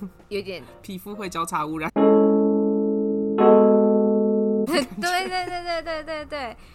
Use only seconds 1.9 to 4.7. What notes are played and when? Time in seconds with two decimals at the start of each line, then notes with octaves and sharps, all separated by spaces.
1.96 G#3 C#4 E4 A4
3.38 G#3 B3 F#4 A4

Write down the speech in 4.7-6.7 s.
对对对对对对对，